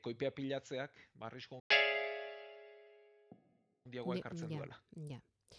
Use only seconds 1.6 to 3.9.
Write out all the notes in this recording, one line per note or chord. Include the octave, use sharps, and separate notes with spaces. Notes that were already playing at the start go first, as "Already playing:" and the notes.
G#4 C#5 D5 E5 F5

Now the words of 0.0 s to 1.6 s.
koipea pilatzeak barrisko